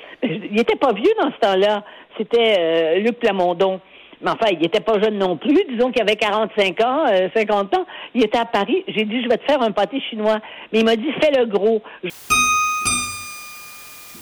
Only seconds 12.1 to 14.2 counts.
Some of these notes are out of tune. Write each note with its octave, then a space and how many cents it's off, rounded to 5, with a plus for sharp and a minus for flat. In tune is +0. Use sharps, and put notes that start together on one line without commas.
D#6 +0
D#6 -45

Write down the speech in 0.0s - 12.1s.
il n'était pas vieux dans ce temps-là. C'était euh, Luc Plamondon. Mais enfin, il n'était pas jeune non plus. Disons qu'il avait 45 ans, euh, 50 ans. Il était à Paris. J'ai dit, je vais te faire un pâté chinois. Mais il m'a dit, fais le gros.